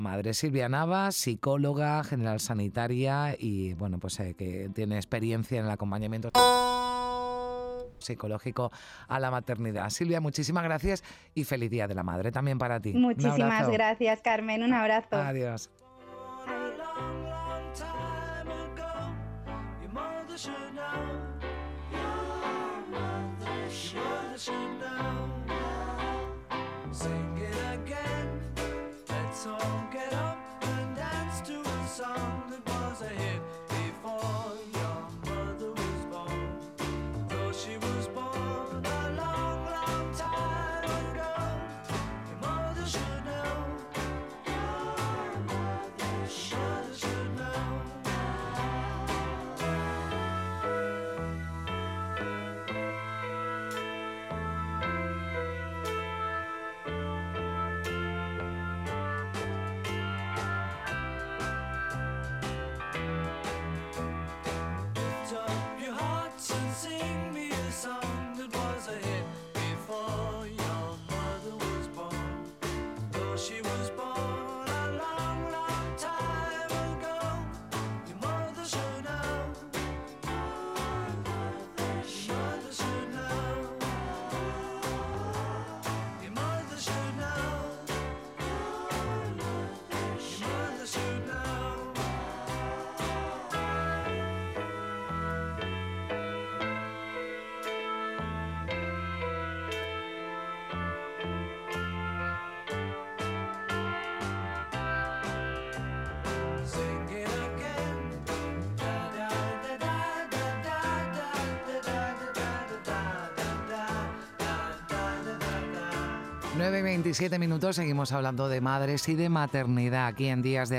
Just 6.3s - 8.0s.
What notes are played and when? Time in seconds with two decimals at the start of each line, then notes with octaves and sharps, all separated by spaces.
6.35 B3 B4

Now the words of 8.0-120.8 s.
psicológico a la maternidad. Silvia, muchísimas gracias y feliz Día de la Madre también para ti. Muchísimas gracias, Carmen. Un abrazo. Adiós. same. 9 y 27 minutos seguimos hablando de madres y de maternidad aquí en Días de